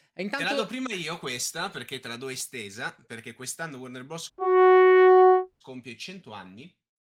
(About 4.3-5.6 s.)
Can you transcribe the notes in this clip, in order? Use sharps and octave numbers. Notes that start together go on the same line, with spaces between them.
F#4